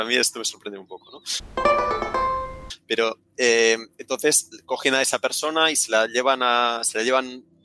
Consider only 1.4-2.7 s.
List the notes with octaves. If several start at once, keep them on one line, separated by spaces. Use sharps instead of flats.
C5
D5
B4
A4
A4
C5